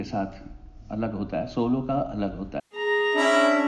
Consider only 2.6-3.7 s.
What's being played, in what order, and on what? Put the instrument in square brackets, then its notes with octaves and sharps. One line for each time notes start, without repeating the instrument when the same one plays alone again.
[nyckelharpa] G#4 A#5
[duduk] C#4 [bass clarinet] D4 [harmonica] E4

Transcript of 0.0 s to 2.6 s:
के साथ अलग होता है सोलो का अलग होता